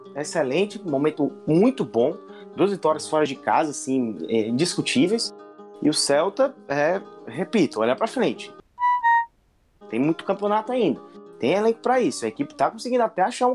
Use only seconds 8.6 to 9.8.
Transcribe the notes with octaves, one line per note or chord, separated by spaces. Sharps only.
B5
A#5